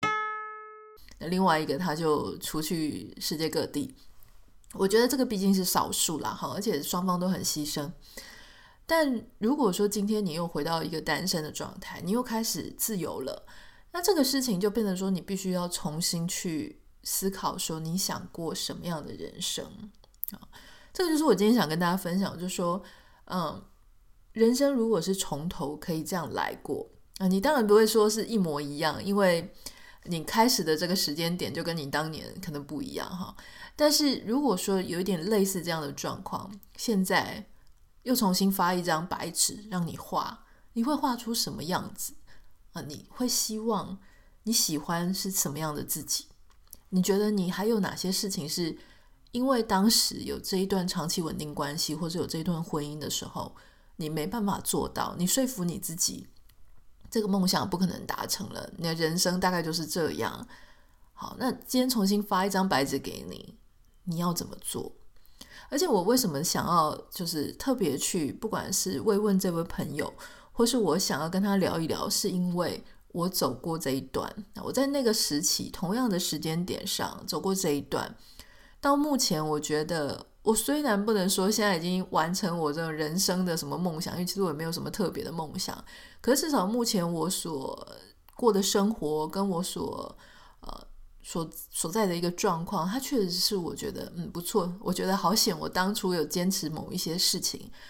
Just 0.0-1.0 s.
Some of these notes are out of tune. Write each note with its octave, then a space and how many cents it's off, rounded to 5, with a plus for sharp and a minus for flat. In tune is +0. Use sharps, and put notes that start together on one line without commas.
A4 -40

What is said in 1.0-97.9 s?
那另外一个他就出去世界各地。我觉得这个毕竟是少数啦，哈，而且双方都很牺牲。但如果说今天你又回到一个单身的状态，你又开始自由了，那这个事情就变成说，你必须要重新去思考，说你想过什么样的人生啊？这个就是我今天想跟大家分享，就是说，嗯，人生如果是从头可以这样来过啊，你当然不会说是一模一样，因为你开始的这个时间点就跟你当年可能不一样哈。但是如果说有一点类似这样的状况，现在。又重新发一张白纸让你画，你会画出什么样子啊？你会希望你喜欢是什么样的自己？你觉得你还有哪些事情是因为当时有这一段长期稳定关系，或者有这一段婚姻的时候，你没办法做到？你说服你自己，这个梦想不可能达成了，你的人生大概就是这样。好，那今天重新发一张白纸给你，你要怎么做？而且我为什么想要就是特别去，不管是慰问这位朋友，或是我想要跟他聊一聊，是因为我走过这一段，我在那个时期同样的时间点上走过这一段。到目前，我觉得我虽然不能说现在已经完成我这种人生的什么梦想，因为其实我也没有什么特别的梦想，可是至少目前我所过的生活跟我所呃。所所在的一个状况，它确实是我觉得嗯不错。我觉得好险，我当初有坚持某一些事情。